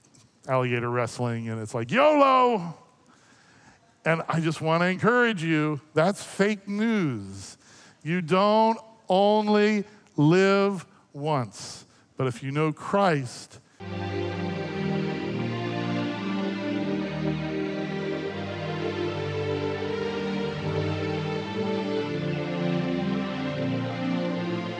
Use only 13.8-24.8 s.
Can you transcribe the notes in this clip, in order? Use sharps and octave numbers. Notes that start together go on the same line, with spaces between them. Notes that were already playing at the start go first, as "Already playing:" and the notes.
Already playing: G2 F3 G4
F2 D#3 G3
A#2 F3 F4
D4
A2 G3
D#2 D#3 G3 D#4
D#4
F2 D#3 G3 G4
G4
G2 D#3 G3 F4
A4
G2 D3 G3 A4
D#2 D3 G3 A#4
G2 D#3 G3 A4
A2 G3
D4
F2 D3 F3
C4
F2 D3 G3
D4
A#2 F3 C4
D4
A2 F3 F4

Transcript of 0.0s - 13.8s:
alligator wrestling, and it's like, YOLO! And I just want to encourage you that's fake news. You don't only live once, but if you know Christ,